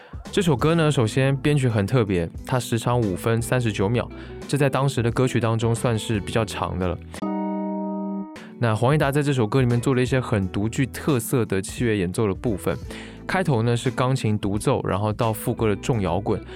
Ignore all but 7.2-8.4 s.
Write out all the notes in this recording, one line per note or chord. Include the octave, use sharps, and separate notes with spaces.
G3 D#4 F#5